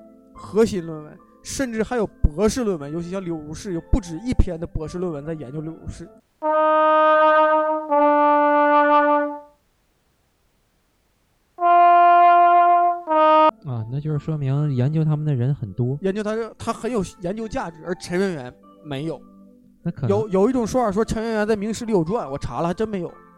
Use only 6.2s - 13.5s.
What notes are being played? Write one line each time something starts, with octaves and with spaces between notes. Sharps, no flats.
D#4
D4
F4
D#4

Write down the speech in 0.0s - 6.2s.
核心论文，甚至还有博士论文。尤其像柳如是，有不止一篇的博士论文在研究柳如是，